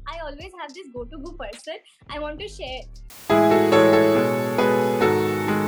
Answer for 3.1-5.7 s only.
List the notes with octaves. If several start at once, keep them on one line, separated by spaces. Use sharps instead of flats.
A2 E3 G#3 E4 G#4
F#4 A4
A2 E3 G#3 A4 C#5
A4 C#5
B2 G#3
B2 G#3 G#4 B4
G#2 D#3 G#3 F#4 A4
D#3 G#3